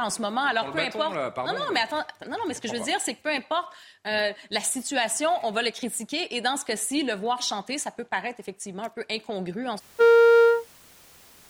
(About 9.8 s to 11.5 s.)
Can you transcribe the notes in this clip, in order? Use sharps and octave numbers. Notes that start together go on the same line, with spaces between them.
A#4